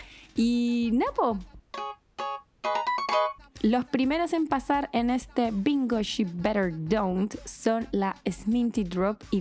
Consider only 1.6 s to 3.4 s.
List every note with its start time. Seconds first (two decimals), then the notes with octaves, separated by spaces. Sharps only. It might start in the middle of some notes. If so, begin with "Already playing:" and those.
1.74 G#4 C#5
2.18 G#4 C#5
2.64 G#4 B4 D#5 C#6
2.75 A#5
2.87 B5
2.98 C#6
3.09 G#4 B4 D#5 C#6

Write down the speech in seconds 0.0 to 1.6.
Y Napo,